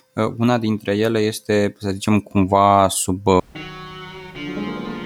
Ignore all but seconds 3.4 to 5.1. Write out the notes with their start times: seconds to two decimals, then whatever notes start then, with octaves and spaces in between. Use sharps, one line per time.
3.55 D#3 F#3
4.36 D3 F3
4.47 F#3
4.57 G#3
4.67 A#3
4.76 B3
4.87 A#3